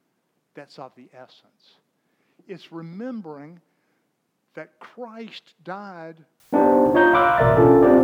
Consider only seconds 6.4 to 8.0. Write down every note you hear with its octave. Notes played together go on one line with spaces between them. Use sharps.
B3 D4 D#4 G4 C5
F4 C#5 D#5 A#5 G6
F5 B5 C6 D6 E6 F#6
A1 B2 A#4 D5 E5 A6
C#4 D4 F4 A4
C4 D4 F4 G4 C5 D5